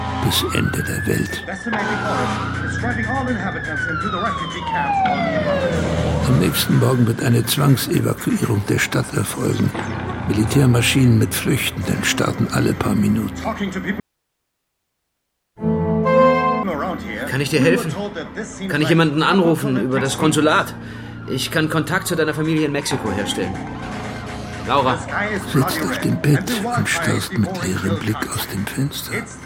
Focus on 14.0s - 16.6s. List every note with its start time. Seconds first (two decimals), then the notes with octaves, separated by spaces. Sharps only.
15.60 F2 E3 A3
16.05 A3 B3 C5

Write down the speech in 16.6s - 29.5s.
Kann ich dir helfen? Kann ich jemanden anrufen über das. Konsulat? Ich kann Kontakt zu deiner Familie in Mexiko herstellen. Laura, Sitzt auf dem Bett und starrst mit leerem Blick aus dem Fenster.